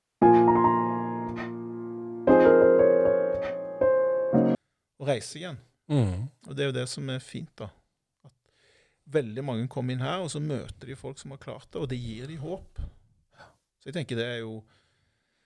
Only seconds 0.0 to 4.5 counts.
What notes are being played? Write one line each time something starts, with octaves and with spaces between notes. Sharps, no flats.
A#2 F3 A#3 F4 G#5
A#5
C6
A#5
F3 C4 D#4 G#4 C5
A#4
C5
C#5
C#5
C5
C#3 F#3 A#3 D#4 F#4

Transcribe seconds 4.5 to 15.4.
å reise igjen. Mm. Og det er jo det som er fint, da. At veldig mange kommer inn her, og så møter de folk som har klart det, og det gir de håp. Så jeg tenker det er jo